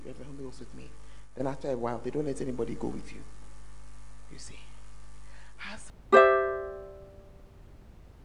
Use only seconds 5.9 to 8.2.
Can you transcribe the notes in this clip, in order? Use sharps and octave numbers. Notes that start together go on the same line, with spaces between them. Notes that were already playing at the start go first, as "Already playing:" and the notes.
G4 C5 D5 E5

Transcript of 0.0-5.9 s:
everyone was with me. Then after a while, they don't let anybody go with you. You see. As